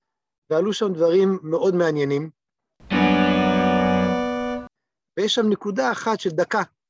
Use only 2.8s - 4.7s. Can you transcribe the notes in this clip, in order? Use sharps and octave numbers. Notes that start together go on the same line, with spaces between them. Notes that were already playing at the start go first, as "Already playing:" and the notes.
F#2 G3 A#3 B3 C#4 D4 D5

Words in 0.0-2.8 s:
ועלו שם דברים מאוד מעניינים,